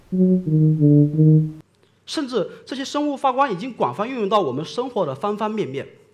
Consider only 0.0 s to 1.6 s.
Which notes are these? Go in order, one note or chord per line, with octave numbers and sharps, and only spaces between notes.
F#3
D#3
D3
D#3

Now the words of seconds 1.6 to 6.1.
甚至这些生物发光已经广泛运用到我们生活的方方面面。